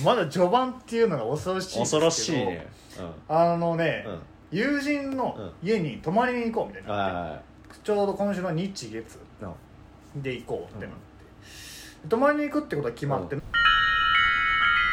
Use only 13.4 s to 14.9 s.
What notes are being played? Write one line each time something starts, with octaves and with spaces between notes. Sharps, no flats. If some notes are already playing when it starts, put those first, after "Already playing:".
F6 A#6 F#7
E6 F#6 G#6 A6 D#7 F#7
B6 C#7 F#7
D#6 F6 G#6 A#6 C#7
B6 C7 D#7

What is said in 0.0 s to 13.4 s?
まだ序盤っていうのが恐ろしい恐ろしいね。あのね、うん。友人の家に泊まりに行こうみたいうんな、はちょうど今週の日月で行こうってなって、泊まりに行くってことは決まって、うん。